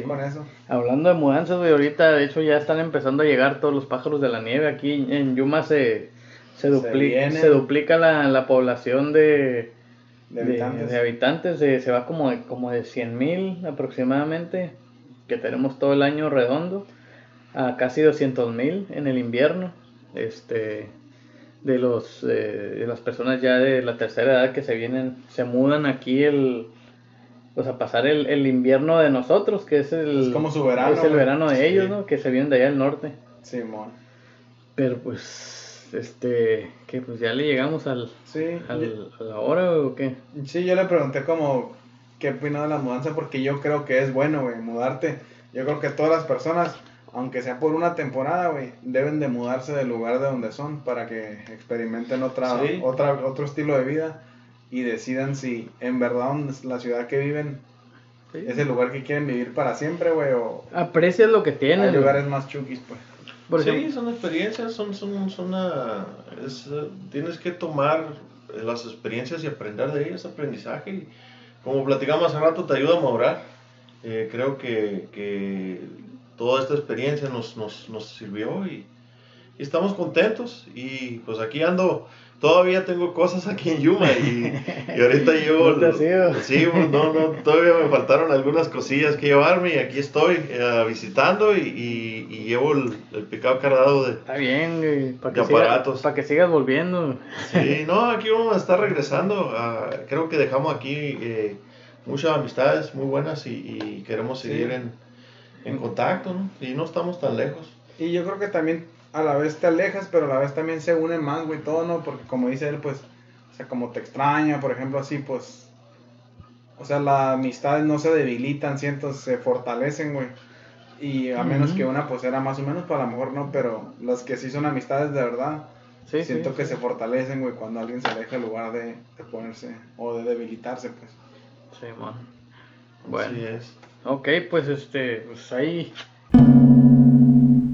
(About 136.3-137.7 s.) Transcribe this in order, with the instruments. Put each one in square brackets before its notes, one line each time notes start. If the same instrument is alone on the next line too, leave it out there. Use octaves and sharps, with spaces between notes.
[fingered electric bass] C#3 A#3 B3